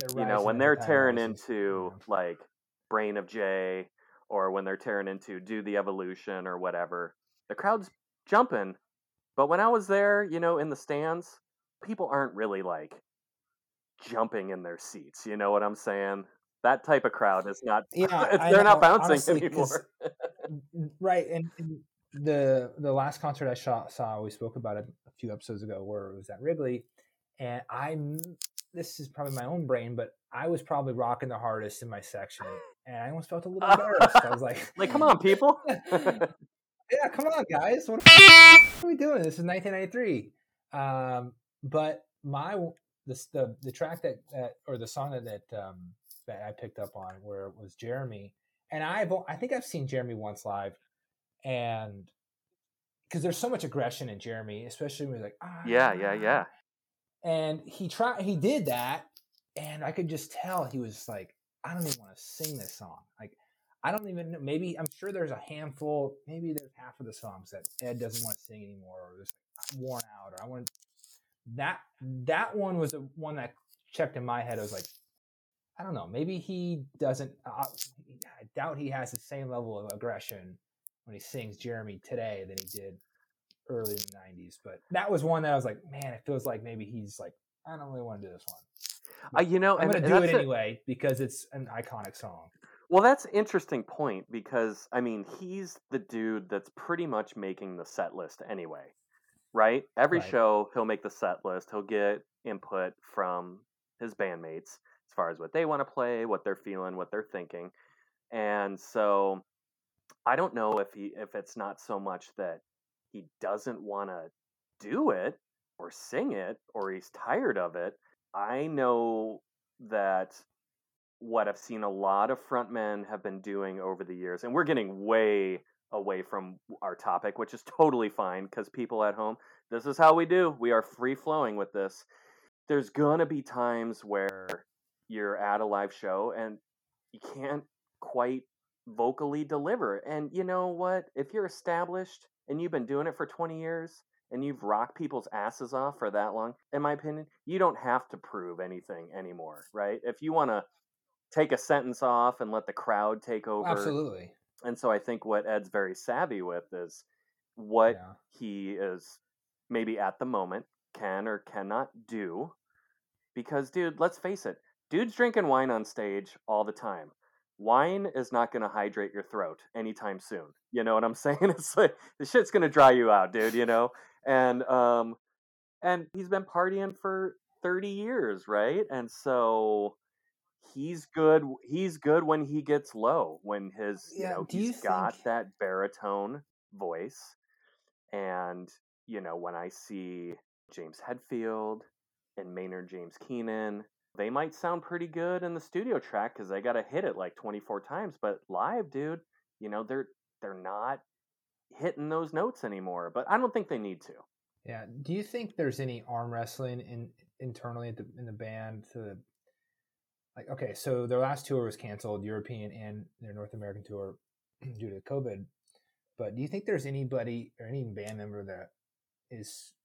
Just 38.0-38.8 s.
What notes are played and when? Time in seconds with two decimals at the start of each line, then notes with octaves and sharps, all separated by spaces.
38.07 E4
38.18 G4
38.29 E4